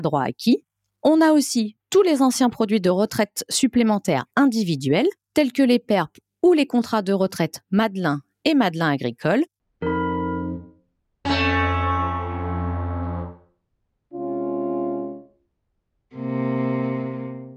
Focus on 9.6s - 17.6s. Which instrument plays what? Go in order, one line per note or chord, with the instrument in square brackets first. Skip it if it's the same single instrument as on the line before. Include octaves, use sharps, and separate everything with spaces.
[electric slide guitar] F2 [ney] D#4 [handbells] A#4 B5
[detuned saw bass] F2 [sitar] A3 C#4
[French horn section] C3 G#3 C#4 F4
[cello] C3 A#3